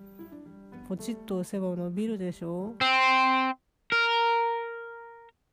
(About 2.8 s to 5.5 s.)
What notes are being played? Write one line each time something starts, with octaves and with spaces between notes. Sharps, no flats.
C4
A#4